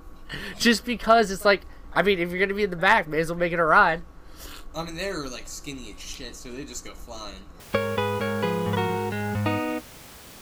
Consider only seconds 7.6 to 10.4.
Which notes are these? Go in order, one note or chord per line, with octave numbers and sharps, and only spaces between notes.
G#2 A#4 C#5
G#2 G#4 B4
G#2 A#4 C#5
F3 G#4 B4
G#2
B4
F#4 A#4
G#2
G#3
G#2
B3 D#4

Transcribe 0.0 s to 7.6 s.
just because it's like, I mean, if you're gonna be in the back, may as well make it a ride. I mean, they were like skinny as shit, so they just go flying.